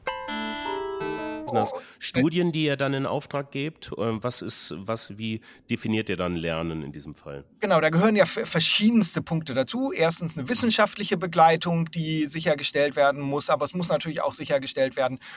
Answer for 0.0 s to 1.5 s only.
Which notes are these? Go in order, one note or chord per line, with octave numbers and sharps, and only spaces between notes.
C5 A5 B5
A3 D4 E4
G4 G#4 A#5 B5
D#3 A3
D#4